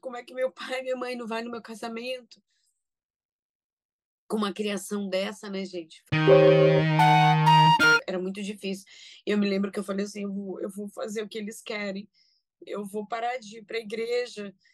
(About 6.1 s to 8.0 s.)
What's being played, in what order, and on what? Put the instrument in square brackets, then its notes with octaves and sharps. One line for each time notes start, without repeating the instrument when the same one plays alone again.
[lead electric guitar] D#3
[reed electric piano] G4 C5 C#5
[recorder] F#5 [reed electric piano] A5
[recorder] A#5
[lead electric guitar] D#4 A#4 [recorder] F6